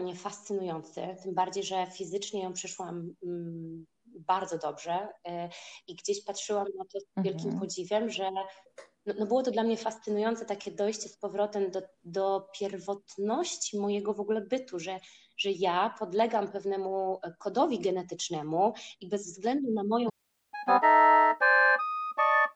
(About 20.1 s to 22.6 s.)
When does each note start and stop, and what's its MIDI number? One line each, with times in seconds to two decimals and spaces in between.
20.54 20.62 80
20.68 20.77 55
20.68 20.77 59
20.68 20.77 60
20.68 20.77 80
20.82 21.31 63
20.82 21.31 69
20.82 21.31 76
20.82 21.31 82
21.41 21.75 72
21.41 21.75 74
21.41 21.75 80
21.79 22.11 87
22.18 22.45 74
22.18 22.45 75
22.18 22.45 81
22.18 22.45 85